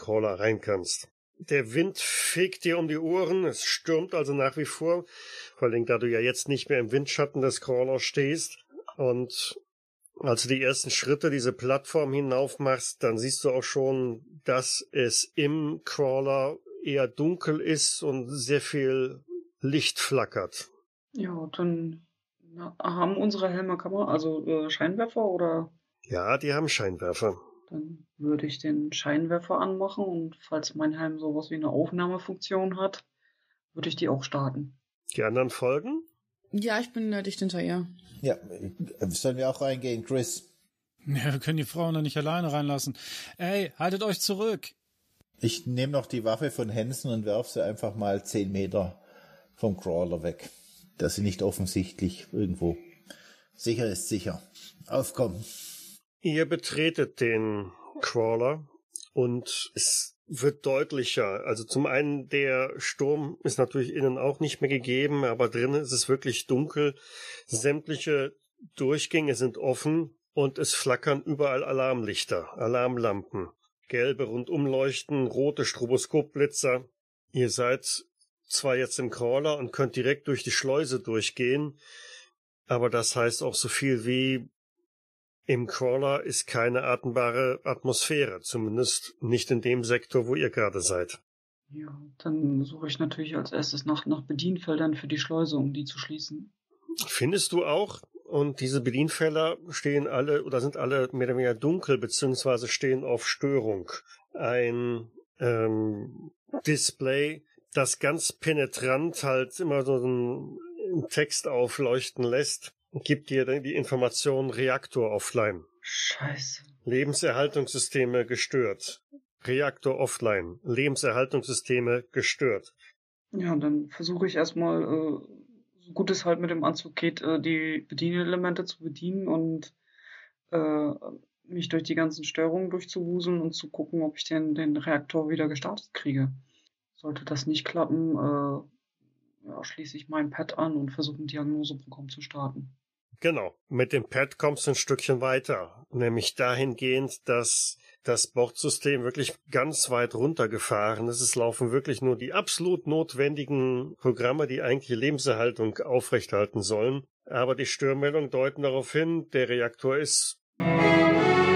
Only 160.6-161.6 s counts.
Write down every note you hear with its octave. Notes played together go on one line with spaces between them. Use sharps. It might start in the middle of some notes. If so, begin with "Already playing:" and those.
Already playing: F#2 C#3 E3
E4 G#4
F#2 C#3 F#3 F#4 A4